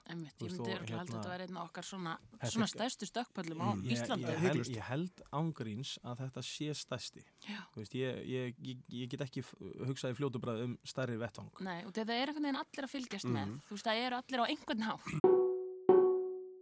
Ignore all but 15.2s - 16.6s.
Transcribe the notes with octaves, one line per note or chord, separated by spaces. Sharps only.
F#4
F#4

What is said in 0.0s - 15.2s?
Einmitt, ég myndi og örgulega held að hérna- þetta var einn af okkar svona, svona stærstu stökkpöllum á Ég, Íslandi. ég, held, ég held ángríns að þetta sé stærsti Já. Veist, ég, ég, get ekki f- hugsað í fljótu bræð um stærri vettvang Nei, og þetta er einhvern veginn allir að fylgjast með. Þú veist, það eru allir á einhvern hátt Mhm.